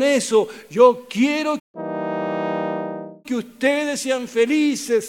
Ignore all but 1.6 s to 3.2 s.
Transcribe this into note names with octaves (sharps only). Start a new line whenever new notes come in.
E3 G3 A#3 D#4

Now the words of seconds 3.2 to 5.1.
que ustedes sean felices,